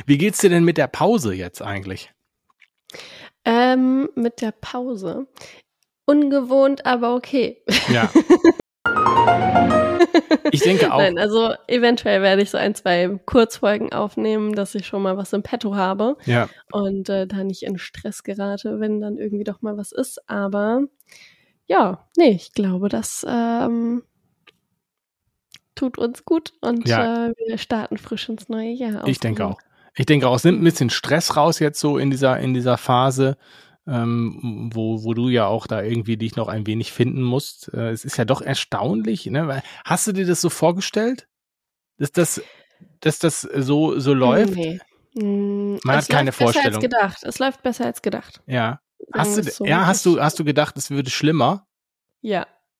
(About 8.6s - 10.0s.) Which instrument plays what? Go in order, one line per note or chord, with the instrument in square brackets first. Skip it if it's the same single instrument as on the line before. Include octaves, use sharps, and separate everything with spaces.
[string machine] A#2 A3 C4 F#4 [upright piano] F6
[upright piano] D#6
C6
A#5
[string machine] F#2 F3 A#3 C#4 F4 [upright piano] F5
[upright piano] F#5
F5
[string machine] F4 [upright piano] D#5